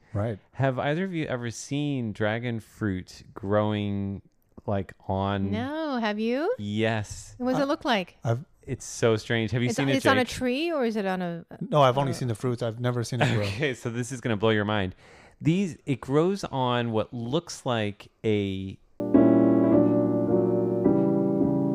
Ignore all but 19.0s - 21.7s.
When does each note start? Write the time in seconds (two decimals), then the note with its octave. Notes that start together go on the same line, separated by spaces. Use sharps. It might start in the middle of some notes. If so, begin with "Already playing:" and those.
Already playing: A#2 G3 D4
19.14 A#2 G3 C#4 E4
19.63 E4
19.71 A#2 F#3 D4
20.27 A#2 F#3
20.84 C#3 E3 G3
21.41 C#3 E3 G3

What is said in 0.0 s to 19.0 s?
right. Have either of you ever seen dragon fruit growing like on? No, have you? Yes. What does it look like? I've It's so strange. Have you It's, seen it? it's on a tree or is it on a? no, I've only seen the fruits. I've never seen it grow. Okay, so this is going to blow your mind. These it grows on what looks like a